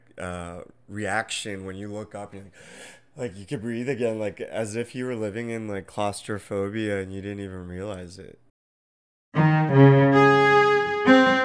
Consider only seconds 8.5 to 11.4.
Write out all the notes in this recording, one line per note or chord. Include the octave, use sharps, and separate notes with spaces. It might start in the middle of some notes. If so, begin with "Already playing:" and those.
D#3
C#3
G#4
C4